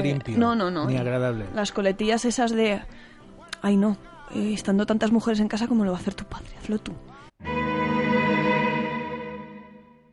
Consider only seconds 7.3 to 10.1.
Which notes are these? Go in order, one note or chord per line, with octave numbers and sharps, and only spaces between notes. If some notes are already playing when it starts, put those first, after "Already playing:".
D#2 G#3 A#3 D#4 B4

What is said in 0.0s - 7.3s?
limpio. No, no, no. Ni agradable. Las coletillas esas de... Ay, no. eh, estando tantas mujeres en casa, ¿cómo lo va a hacer tu padre? Hazlo tú.